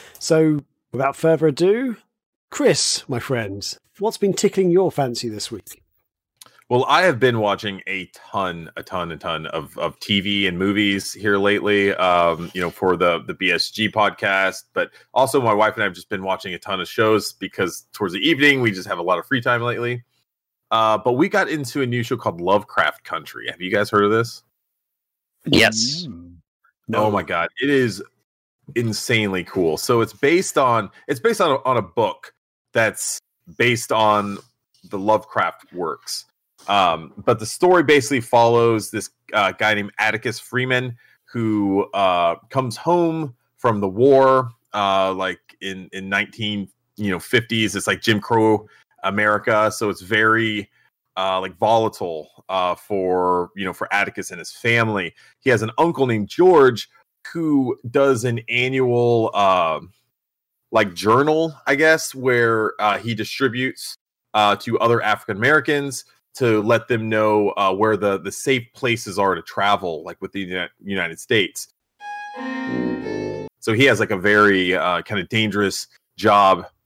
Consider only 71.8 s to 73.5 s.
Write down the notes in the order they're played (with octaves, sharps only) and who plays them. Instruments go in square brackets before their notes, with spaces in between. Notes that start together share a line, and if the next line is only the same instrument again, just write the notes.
[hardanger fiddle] G#5
A#3 C4
[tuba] B1
[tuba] G#1 [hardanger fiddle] A4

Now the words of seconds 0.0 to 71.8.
So without further ado, Chris, my friend, what's been tickling your fancy this week? Well, I have been watching a ton, a ton, a ton of, of TV and movies here lately. Um, you know, for the the BSG podcast, but also my wife and I have just been watching a ton of shows because towards the evening we just have a lot of free time lately. Uh, but we got into a new show called Lovecraft Country. Have you guys heard of this? Yes. Oh my god, it is insanely cool. So it's based on it's based on a, on a book that's based on the Lovecraft works. Um, but the story basically follows this uh, guy named Atticus Freeman who uh, comes home from the war, uh, like in in nineteen you know fifties. It's like Jim Crow America, so it's very uh, like volatile uh, for you know for Atticus and his family. He has an uncle named George who does an annual uh, like journal, I guess, where uh, he distributes to other African Americans to let them know uh, where the the safe places are to travel, like with the United States.